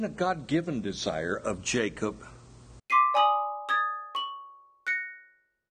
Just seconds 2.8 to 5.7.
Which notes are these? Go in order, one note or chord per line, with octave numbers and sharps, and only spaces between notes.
C6 D6 B6 C7 D#7
D5 G#5 B5 D#6 F#7
D#6 G#6 A6
C#6 F#7
F#6 A#6 C#7